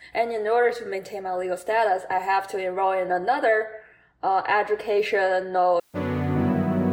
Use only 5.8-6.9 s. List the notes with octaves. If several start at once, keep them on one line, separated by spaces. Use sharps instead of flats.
F#2 D3 F#3 B3 D4
G2 D#3 F#3 B3 E4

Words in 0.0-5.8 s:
And in order to maintain my legal status, I have to enroll in another uh, educational